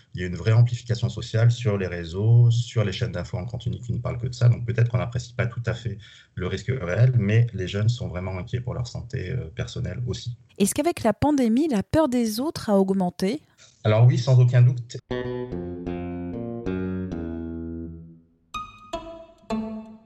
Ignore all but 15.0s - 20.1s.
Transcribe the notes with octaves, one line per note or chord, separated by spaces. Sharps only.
B2
B2
F2
F2
A#2
F#2
E2
D#6
E4
A3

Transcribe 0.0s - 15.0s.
il y a une vraie amplification sociale sur les réseaux, sur les chaînes d'infos en continu qui ne parlent que de ça. Donc peut-être qu'on n'apprécie pas tout à fait le risque réel, mais les jeunes sont vraiment inquiets pour leur santé euh, personnelle aussi. Est-ce qu'avec la pandémie, la peur des autres a augmenté? Alors oui, sans aucun doute.